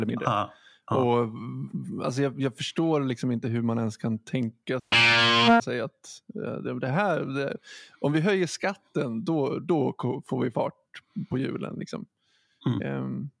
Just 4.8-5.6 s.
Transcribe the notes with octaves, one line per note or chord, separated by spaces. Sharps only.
A#2
A#3